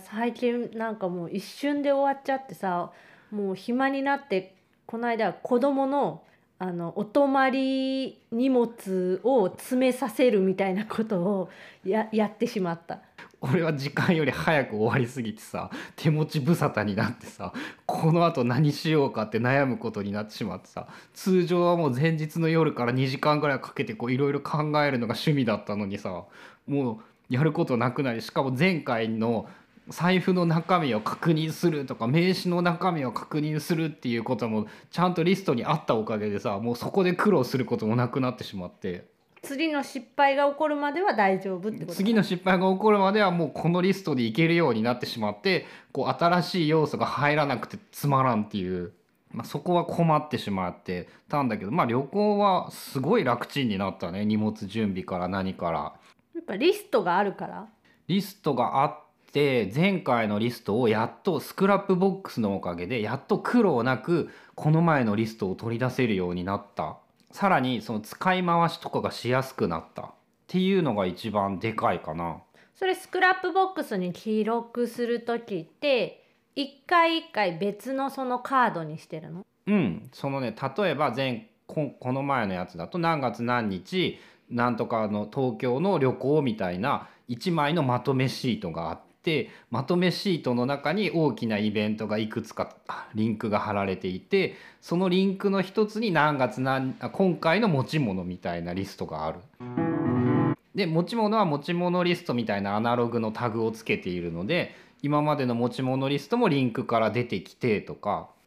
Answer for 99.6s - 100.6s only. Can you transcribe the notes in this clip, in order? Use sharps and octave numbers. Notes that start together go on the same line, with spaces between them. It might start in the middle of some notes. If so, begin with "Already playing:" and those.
Already playing: B2
E3
D3
B2
B2
D3
E3